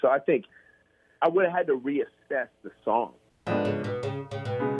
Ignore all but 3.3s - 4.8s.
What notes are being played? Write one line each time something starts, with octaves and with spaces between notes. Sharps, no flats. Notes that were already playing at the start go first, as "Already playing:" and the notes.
G#2 D3 F3 B3 D4
C#3
B2
C#3
C#3
B2
C#3 G#3 B3